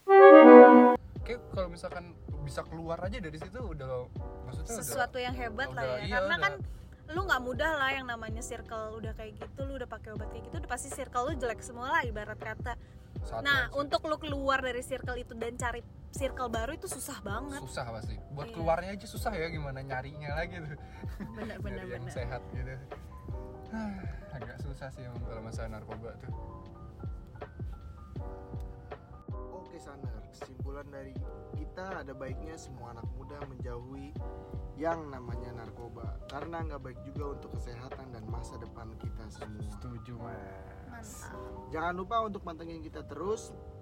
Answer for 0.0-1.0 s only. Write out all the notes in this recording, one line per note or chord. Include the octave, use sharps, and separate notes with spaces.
G4
C#5
D#4
B3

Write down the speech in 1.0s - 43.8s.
Kayak kalau misalkan bisa keluar aja dari situ udah Maksudnya udah- sesuatu yang hebat lah udah- ya iya, karena udah. kan lu nggak mudah lah yang namanya circle udah kayak gitu lu udah pakai obat kayak gitu udah pasti circle lu jelek semua lah ibarat kata. Satu nah untuk lu keluar dari circle itu dan cari circle baru itu susah banget. Susah pasti. Buat Iya. keluarnya aja susah ya gimana nyarinya lagi tuh bener bener yang bener sehat gitu. Agak susah sih emang kalau masalah narkoba tuh Saner, kesimpulan dari kita ada baiknya semua anak muda menjauhi yang namanya narkoba karena nggak baik juga untuk kesehatan dan masa depan kita semua. setuju mas mantap Jangan lupa untuk pantengin kita terus